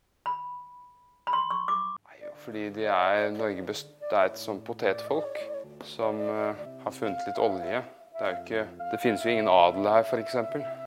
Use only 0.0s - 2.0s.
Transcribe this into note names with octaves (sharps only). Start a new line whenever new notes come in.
B5
B5
C6
C#6
D6